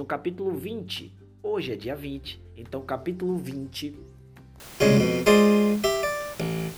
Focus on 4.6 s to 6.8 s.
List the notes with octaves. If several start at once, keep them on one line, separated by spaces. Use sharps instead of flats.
C2 A#2 C#3 G#3 C#5
F2 B2
G#3 F4 G#4 C5 D5
G4 E5
D5
A1